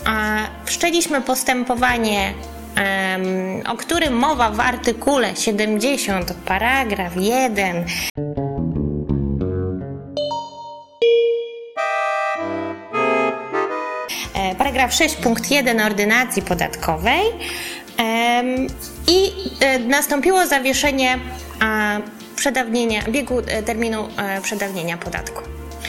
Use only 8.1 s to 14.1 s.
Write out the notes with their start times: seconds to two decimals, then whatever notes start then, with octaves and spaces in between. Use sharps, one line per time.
8.17 D3
8.37 C#3
8.58 E2
8.76 D2
9.09 C#2
9.41 F#2
9.81 C#3
10.17 D5
10.31 A#5
11.02 A#4
11.77 D#5 E5 G5 D6
12.38 G2 E4
12.93 C3 A#3 G#4 A4 G#5
13.52 D#4 F4 G4 A4
13.69 B4 D#5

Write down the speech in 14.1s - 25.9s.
e, paragraf 6, punkt 1 ordynacji podatkowej i e, nastąpiło zawieszenie przedawnienia, biegu e, terminu przedawnienia podatku.